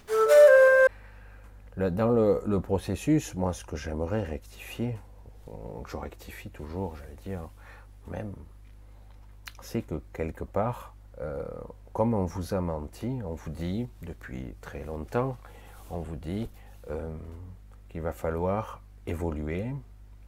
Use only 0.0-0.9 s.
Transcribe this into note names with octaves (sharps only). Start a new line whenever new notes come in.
A4
D5
C5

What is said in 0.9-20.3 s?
Dans le, processus, moi, ce que j'aimerais rectifier, je rectifie toujours, j'allais dire, même, c'est que quelque part, euh, comme on vous a menti, on vous dit depuis très longtemps, on vous dit euh, qu'il va falloir évoluer,